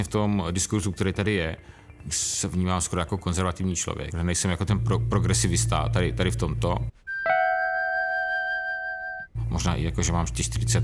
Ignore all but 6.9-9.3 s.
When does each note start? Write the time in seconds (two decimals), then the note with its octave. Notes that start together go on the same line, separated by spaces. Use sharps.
7.07 G6
7.26 E5 F#5